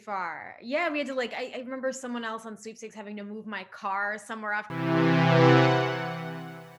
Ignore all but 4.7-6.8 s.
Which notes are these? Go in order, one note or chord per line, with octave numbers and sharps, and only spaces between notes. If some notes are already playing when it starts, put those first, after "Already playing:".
Already playing: C3 E3
G#5
F#5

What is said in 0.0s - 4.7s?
far. Yeah, we had to like. I, I remember someone else on sweepstakes having to move my car somewhere off